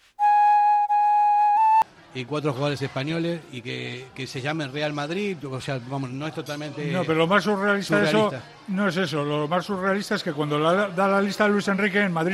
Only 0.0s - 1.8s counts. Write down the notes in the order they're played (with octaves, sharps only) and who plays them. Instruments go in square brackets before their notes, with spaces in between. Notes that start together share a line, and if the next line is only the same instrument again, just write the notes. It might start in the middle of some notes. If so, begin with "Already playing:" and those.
[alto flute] G#5
G#5
A5